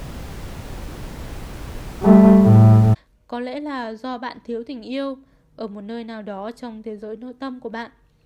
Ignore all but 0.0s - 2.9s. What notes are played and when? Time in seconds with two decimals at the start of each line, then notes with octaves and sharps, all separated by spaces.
2.02 G3 A3
2.43 A2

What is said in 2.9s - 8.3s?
có lẽ là do bạn thiếu tình yêu ở một nơi nào đó trong thế giới nội tâm của bạn.